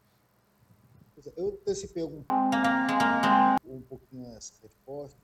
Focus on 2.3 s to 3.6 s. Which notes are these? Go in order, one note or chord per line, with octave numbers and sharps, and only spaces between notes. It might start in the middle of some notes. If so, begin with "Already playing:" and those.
Already playing: G#3 C4
A#3
A#3
G#3
A#3
G#3 C4